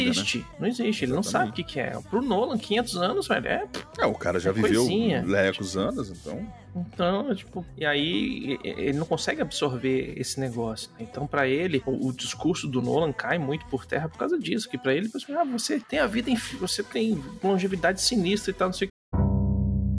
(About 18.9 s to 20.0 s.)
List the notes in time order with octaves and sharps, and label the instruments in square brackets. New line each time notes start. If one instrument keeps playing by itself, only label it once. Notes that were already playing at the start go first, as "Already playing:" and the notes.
[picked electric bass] C#2 G2 C3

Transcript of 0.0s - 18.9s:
existe. Não existe. Ele não sabe o que, que é. Pro Nolan, 500 anos, velho, é. É, o cara já É viveu coisinha. lecos anos, então... Então, tipo, e aí ele não consegue absorver esse negócio. né? Então, pra ele, o, o discurso do Nolan cai muito por terra por causa disso. Que pra ele, ah, você tem a vida, infi- você tem longevidade sinistra e tal, não sei o